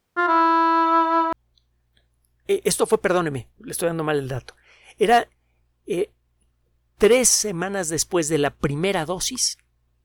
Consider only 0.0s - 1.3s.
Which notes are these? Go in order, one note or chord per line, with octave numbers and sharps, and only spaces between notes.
F4
E4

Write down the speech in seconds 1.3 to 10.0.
eh, esto fue, perdóneme, le estoy dando mal el dato, era eh, tres semanas después de la primera dosis,